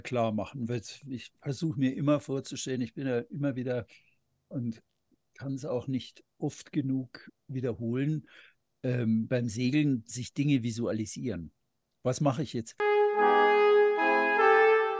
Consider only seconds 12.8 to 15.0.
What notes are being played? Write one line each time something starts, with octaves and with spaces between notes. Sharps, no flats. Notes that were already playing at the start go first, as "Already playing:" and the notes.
Already playing: G#4
G#3 B3 D#4 G4 G#4
A3 C4 E4 G#4
G4 A4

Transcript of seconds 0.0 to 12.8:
klar machen. Weil ich versuche mir immer vorzustellen, ich bin ja immer wieder und kann es auch nicht oft genug wiederholen, ähm, beim Segeln sich Dinge visualisieren. Was mache ich jetzt,